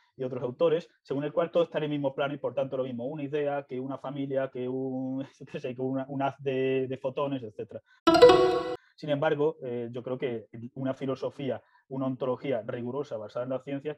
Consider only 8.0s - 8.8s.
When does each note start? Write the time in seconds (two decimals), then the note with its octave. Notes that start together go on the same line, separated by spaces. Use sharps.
8.07 E4
8.15 F5
8.22 B4
8.29 F#4